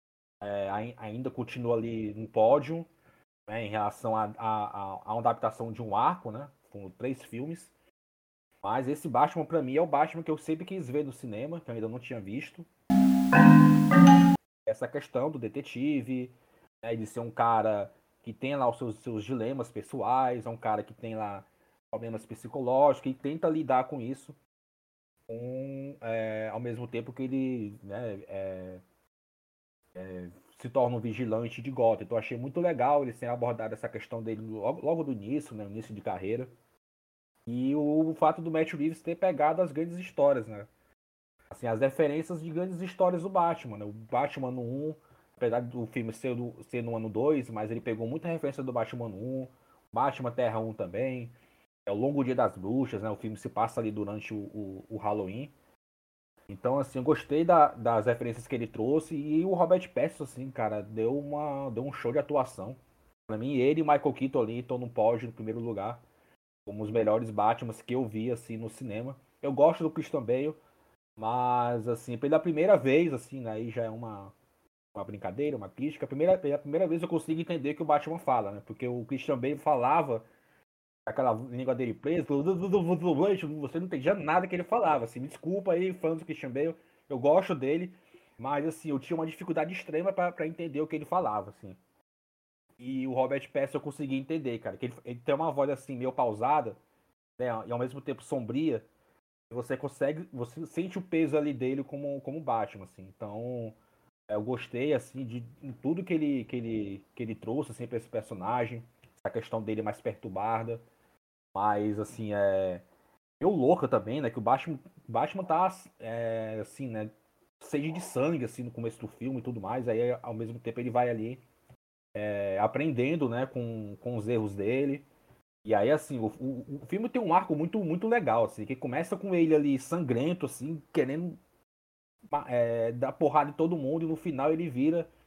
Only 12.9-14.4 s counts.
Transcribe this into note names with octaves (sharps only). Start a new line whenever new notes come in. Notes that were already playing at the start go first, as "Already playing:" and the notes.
Already playing: G3 C4 F5
D#3 G#3 B3 D4
F3 A#3 C#4
G#5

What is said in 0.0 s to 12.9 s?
é, ainda continua ali no pódio né, em relação a, a, a, uma adaptação de um arco, né? Com três filmes. Mas esse Batman, para mim, é o Batman que eu sempre quis ver no cinema, que eu ainda não tinha visto.